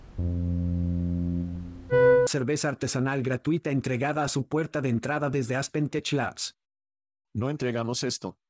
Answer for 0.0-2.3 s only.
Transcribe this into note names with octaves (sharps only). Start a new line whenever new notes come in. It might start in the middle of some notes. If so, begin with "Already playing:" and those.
F2
C3 B4